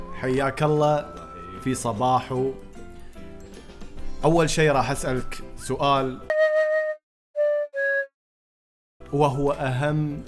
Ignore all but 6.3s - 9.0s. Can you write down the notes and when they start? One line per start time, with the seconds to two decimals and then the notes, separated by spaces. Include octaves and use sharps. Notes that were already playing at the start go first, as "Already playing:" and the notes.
Already playing: D#5
7.36 D5
7.74 C#5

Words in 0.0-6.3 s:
حياك الله. في صباحو أول شيء راح أسألك سؤال